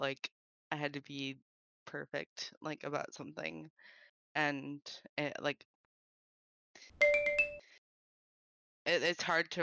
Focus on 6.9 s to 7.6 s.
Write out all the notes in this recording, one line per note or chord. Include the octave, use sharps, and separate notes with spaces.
D5 C7
D7
D5 C7
E7